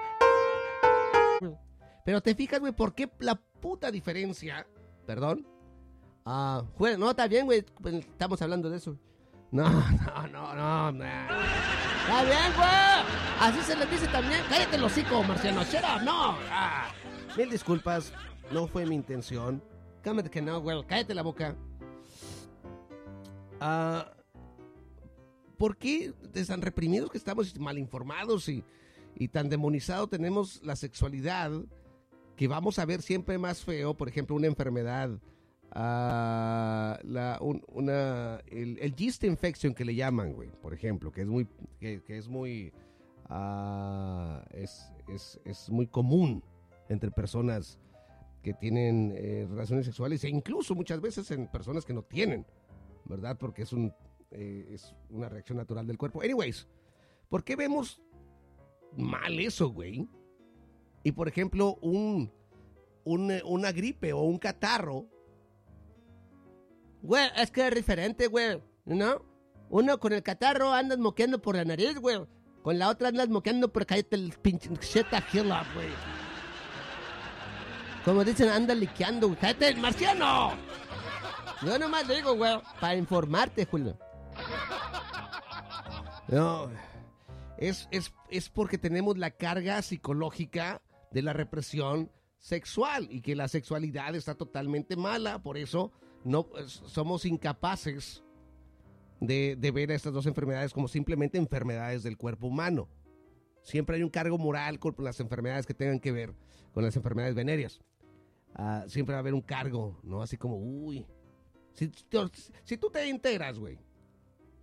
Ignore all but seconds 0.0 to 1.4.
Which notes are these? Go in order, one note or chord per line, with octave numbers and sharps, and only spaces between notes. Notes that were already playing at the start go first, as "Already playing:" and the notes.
Already playing: A4
A#4 C5
A4 B4
G#4 A#4